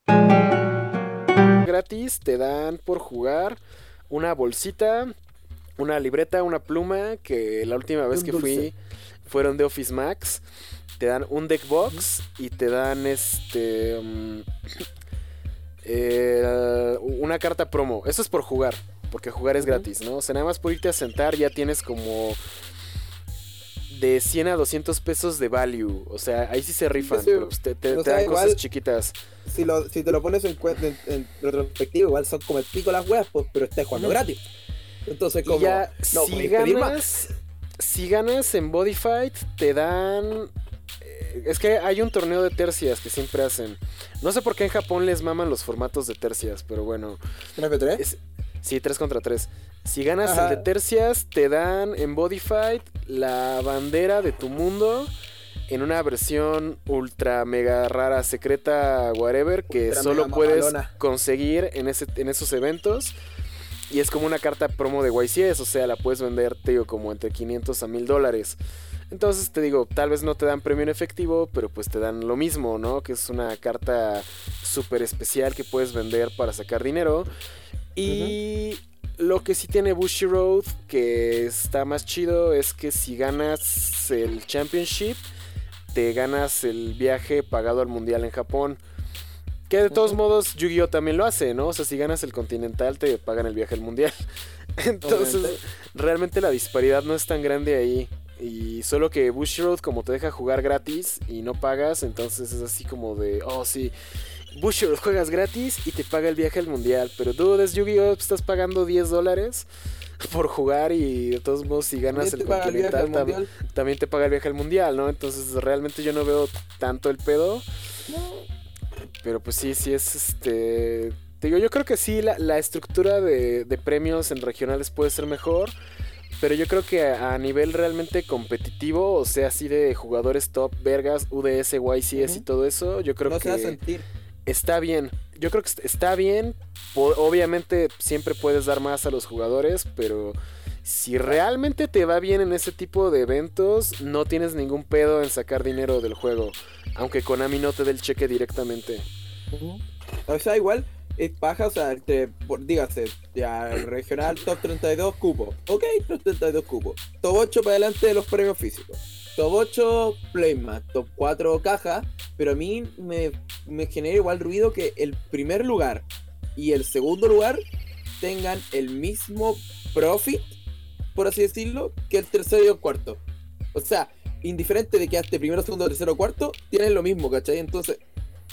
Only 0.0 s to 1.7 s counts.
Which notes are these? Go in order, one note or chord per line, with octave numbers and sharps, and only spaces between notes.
A#2 F3 G#3 G#4
G3 G4
A#2 F#4
F#3 A#3
F#4
A#2 G3 G4